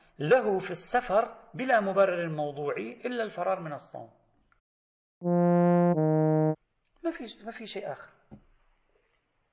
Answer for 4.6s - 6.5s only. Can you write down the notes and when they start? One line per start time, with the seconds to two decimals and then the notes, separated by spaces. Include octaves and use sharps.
5.24 F3
5.95 D#3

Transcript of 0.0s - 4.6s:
له في السفر بلا مبرر موضوعي إلا الفرار من الصوم.